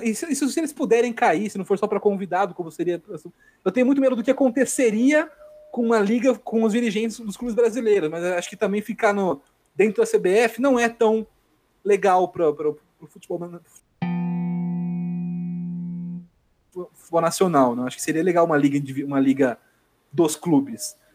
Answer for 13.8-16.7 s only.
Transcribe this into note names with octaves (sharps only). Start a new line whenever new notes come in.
F3 B3 G5